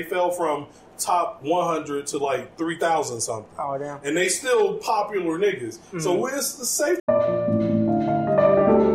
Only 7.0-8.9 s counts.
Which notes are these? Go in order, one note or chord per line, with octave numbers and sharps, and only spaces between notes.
A#2 D5
F3
A1
A1
D3 F5
D3 F5
G3 D#5
D5
G3
G4
D2 A4